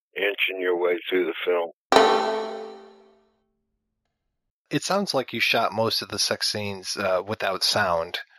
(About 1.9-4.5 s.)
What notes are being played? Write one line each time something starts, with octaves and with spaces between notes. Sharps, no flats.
A3 G4